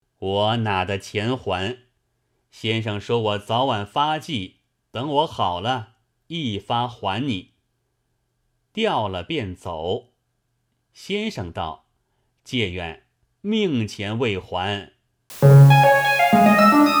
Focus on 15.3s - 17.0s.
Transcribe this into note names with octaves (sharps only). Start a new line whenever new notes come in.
C#3
G#5
C#5
G#5
F5
G#3
D#5
E6
D4
D#6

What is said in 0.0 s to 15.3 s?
我哪的钱还？”先生说我早晚发迹，等我好了，一发还你。掉了便走。先生道：“借愿命钱未还。”